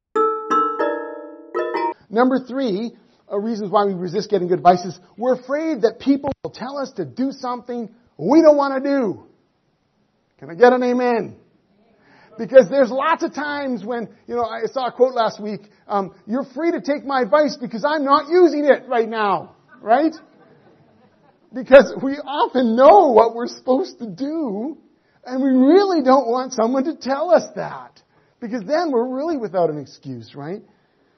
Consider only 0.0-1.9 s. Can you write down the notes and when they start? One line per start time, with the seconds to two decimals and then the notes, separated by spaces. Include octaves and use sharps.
0.16 D#4 A4 E6
0.50 D4 D#4 A#4 C6 E6
0.79 D#4 E4 A#4 B4 D5 D#5
1.55 F4 A#4 B4 D#5
1.74 E4 F#4 G#5 A#5